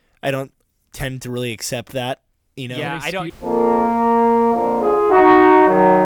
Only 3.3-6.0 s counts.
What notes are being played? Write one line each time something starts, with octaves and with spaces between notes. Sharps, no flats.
F2 F3 A#3
F2 D3 F3 A#3
F4 G#4
D#4 F#4
F#2 D#3 F#3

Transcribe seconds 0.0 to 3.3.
I don't tend to really accept that. You know, yeah, I don't.